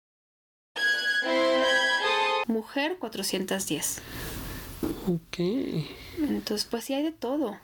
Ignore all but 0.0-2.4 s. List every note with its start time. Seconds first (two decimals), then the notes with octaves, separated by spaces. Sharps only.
0.80 F#6 G#6
1.26 C4 E4 E5 C6
1.64 B5 G6 G#6
2.01 G#4 A4 C5 A5 C6 D#6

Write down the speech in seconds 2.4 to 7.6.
Mujer 410. Ok. Entonces, pues sí hay de todo.